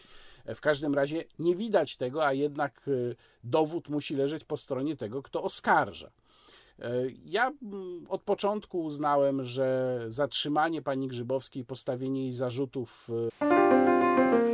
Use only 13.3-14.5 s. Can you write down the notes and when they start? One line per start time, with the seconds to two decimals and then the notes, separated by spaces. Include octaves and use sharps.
13.41 D4
13.50 F4
13.56 G4
13.71 C4
13.87 F4
14.01 F4
14.17 C4
14.32 A#3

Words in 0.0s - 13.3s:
W każdym razie nie widać tego, a jednak y, dowód musi leżeć po stronie tego, kto oskarża. E, ja mm, od początku uznałem, że zatrzymanie pani Grzybowskiej, postawienie jej zarzutów e,